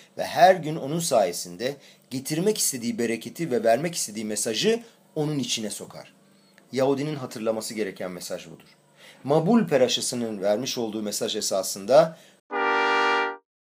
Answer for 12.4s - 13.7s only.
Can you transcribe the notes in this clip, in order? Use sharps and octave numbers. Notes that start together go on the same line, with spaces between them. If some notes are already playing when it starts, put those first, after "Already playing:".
B3 D4 F4 G4 A#4